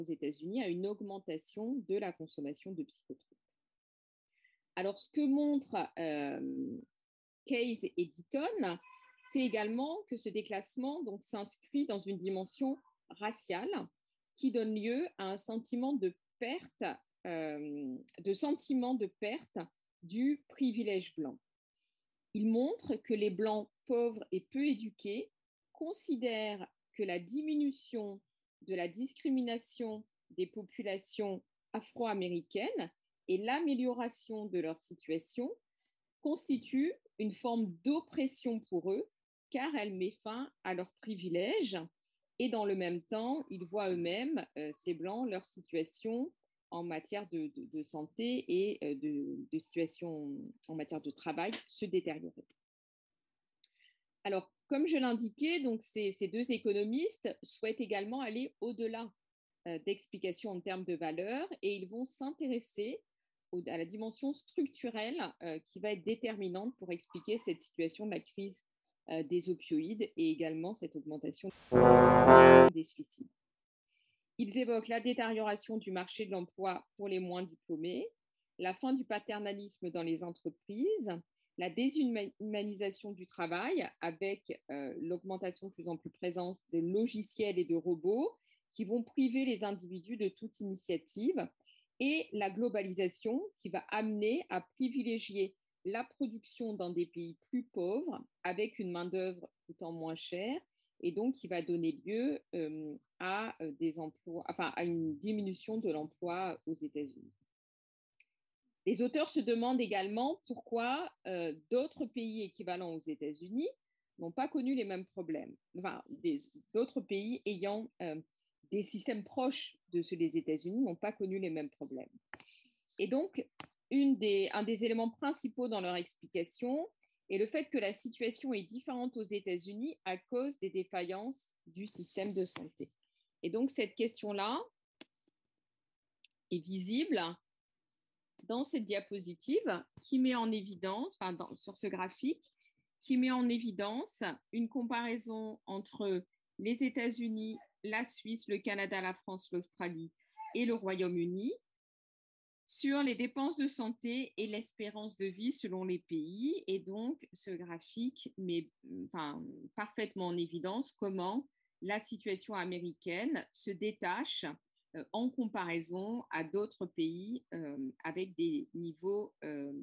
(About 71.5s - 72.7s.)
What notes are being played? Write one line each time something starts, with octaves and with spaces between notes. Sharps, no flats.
G#1 B2
F2 C3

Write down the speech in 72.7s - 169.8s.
des suicides. Ils évoquent la détérioration du marché de l'emploi pour les moins diplômés, la fin du paternalisme dans les entreprises, la déshumanisation du travail avec euh, l'augmentation de plus en plus présente de logiciels et de robots qui vont priver les individus de toute initiative et la globalisation qui va amener à privilégier la production dans des pays plus pauvres avec une main-d'œuvre coûtant moins cher et donc qui va donner lieu euh, à, euh, des emplois, enfin, à une diminution de l'emploi aux États-Unis. Les auteurs se demandent également pourquoi euh, d'autres pays équivalents aux États-Unis n'ont pas connu les mêmes problèmes, enfin, d'autres pays ayant des systèmes proches de ceux des États-Unis n'ont pas connu les mêmes problèmes. Et donc, un des éléments principaux dans leur explication et le fait que la situation est différente aux États-Unis à cause des défaillances du système de santé. Et donc, cette question-là est visible dans cette diapositive qui met en évidence, enfin, sur ce graphique, qui met en évidence une comparaison entre les États-Unis, la Suisse, le Canada, la France, l'Australie et le Royaume-Uni sur les dépenses de santé et l'espérance de vie selon les pays. Et donc, ce graphique met parfaitement en évidence comment la situation américaine se détache euh, en comparaison à d'autres pays euh, avec des niveaux euh,